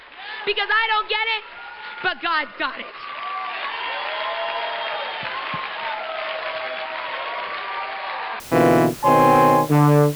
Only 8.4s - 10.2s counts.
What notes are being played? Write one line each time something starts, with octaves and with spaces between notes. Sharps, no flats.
B2 D3 E3 A#3 C4 F4
B2 D#3 C4 C#5 G#5 C6
D3